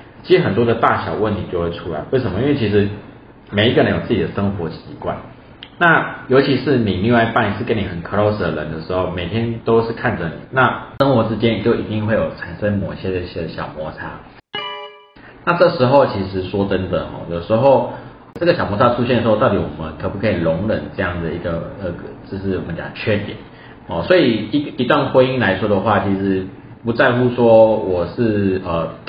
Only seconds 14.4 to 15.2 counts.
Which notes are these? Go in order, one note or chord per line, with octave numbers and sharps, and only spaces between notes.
G#4 D5 B5